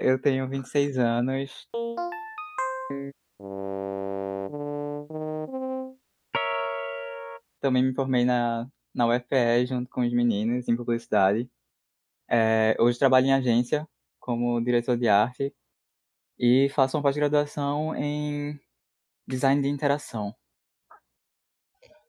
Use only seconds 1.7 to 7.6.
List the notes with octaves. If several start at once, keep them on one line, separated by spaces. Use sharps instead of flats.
A#3
F4
A5
D#6
C5
C#3
G2
D3
D#3
C4
A#4 C#5 E5